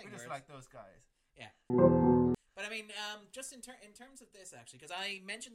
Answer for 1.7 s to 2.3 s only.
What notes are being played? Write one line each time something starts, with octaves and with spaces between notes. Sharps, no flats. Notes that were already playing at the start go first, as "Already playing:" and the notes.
Already playing: B2
E2 C5
B2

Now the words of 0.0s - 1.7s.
we're just like those guys. Yeah,